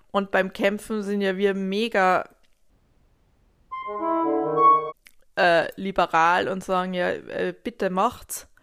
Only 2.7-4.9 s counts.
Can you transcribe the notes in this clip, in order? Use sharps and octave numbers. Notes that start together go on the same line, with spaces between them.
C6
G#3
E4
D3
D#3
C#6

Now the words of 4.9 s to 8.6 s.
äh, liberal und sagen ja, äh, bitte macht's.